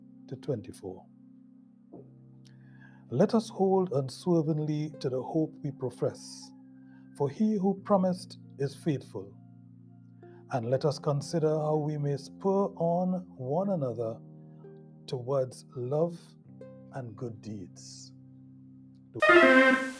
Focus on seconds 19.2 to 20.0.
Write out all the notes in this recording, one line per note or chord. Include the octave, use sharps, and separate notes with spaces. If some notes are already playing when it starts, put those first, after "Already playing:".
D#5
F4
E5
C4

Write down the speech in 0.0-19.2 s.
to 24. Let us hold unswervingly to the hope we profess, for he who promised is faithful. And let us consider how we may spur on one another towards love and good deeds. The